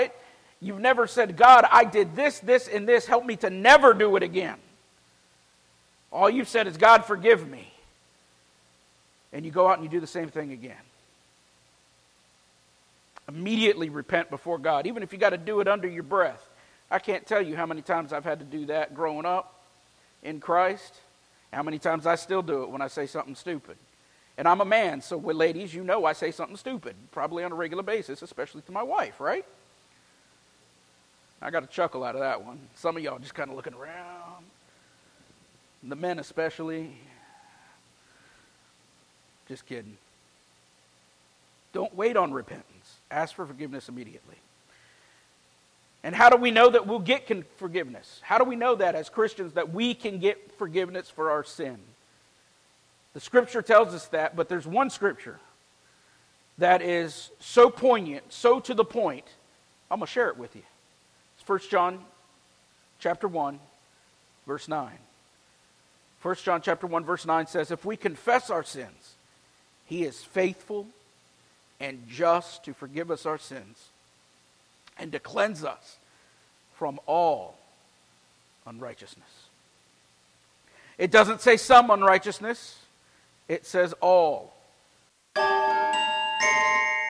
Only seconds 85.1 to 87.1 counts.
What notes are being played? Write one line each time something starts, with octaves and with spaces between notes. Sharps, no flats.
G4 D#5 A5 D6 G#6
D#4 A#4
A#5 B5 F7
A4 D#5 C6 A#6 C7 C#7
C6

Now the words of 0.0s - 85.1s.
it. You've never said, God, I did this, this, and this. Help me to never do it again. All you've said is, God, forgive me. And you go out and you do the same thing again. Immediately repent before God, even if you got to do it under your breath. I can't tell you how many times I've had to do that growing up in Christ, how many times I still do it when I say something stupid. And I'm a man, so with ladies, you know I say something stupid, probably on a regular basis, especially to my wife, right? I got a chuckle out of that one. Some of y'all just kind of looking around. The men, especially. Just kidding. Don't wait on repentance. Ask for forgiveness immediately. And how do we know that we'll get forgiveness? How do we know that as Christians that we can get forgiveness for our sin? The scripture tells us that, but there's one scripture that is so poignant, so to the point. I'm going to share it with you. It's 1 John chapter 1 verse 9. 1 John chapter 1 verse 9 says if we confess our sins, he is faithful and just to forgive us our sins and to cleanse us from all unrighteousness. It doesn't say some unrighteousness, it says all